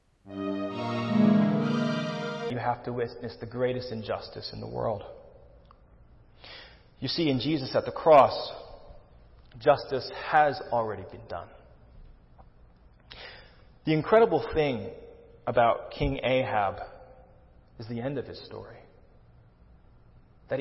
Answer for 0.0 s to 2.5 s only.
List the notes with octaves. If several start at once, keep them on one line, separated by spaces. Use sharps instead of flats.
G2 D#5
A#2 D#5 F5 A#5 C#6 E6
D3 E3 G#3 A#3 E4
D#5 B5 D6 F6 G6
A#4 F5